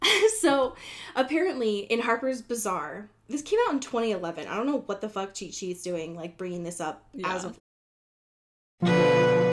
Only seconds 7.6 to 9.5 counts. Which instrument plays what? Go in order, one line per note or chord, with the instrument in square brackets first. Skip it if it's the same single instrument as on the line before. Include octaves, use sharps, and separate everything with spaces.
[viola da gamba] B2 D3 B4 [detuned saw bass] F3